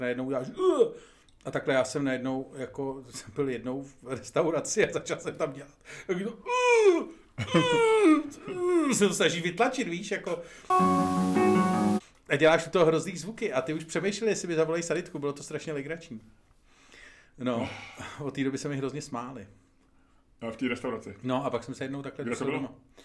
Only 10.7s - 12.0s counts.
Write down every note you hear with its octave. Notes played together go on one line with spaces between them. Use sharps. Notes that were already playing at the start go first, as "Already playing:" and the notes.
Already playing: F#4
F#2
F#2
F#2
G#2 F#4
F#3
G#2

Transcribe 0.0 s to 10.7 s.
najednou uděláš, uh, a takhle já jsem najednou, jako jsem byl jednou v restauraci a začal jsem tam dělat. A to, uh, se to snaží vytlačit, víš, jako,